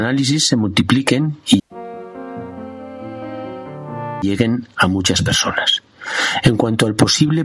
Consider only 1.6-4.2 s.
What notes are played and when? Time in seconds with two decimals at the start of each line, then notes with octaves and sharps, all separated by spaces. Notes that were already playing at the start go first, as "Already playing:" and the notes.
1.71 F#3 A#3
1.94 F#3
2.14 A#3 C4
2.36 F#2
2.57 A3 C4
2.79 D4
3.00 A2
3.22 D#4
3.45 F#3
3.66 D3
3.87 A#2 D4